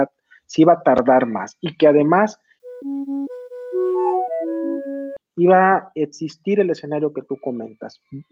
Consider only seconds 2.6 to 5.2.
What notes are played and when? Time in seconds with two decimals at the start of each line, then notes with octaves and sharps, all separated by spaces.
2.63 B4
2.84 C#4
3.06 C#4
3.29 B4
3.51 B4
3.73 F#4
3.95 B4 A5
4.04 G#5
4.11 F#5
4.17 B4
4.29 E5
4.40 E4 C#5
4.62 C#4
4.84 C#4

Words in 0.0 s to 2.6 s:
iba a tardar más y que además